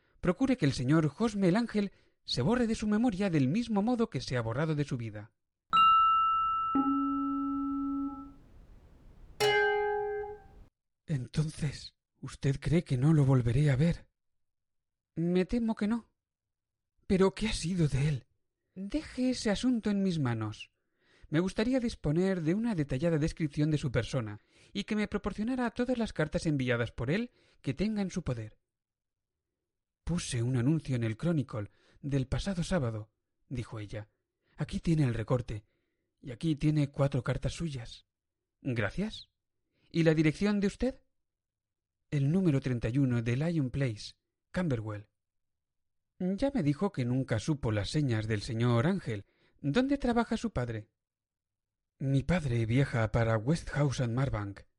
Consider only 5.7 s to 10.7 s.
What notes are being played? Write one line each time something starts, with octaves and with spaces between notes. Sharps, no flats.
E6 F7
C#4
G#4 G5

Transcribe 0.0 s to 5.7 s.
procure que el señor Josme el Ángel se borre de su memoria del mismo modo que se ha borrado de su vida.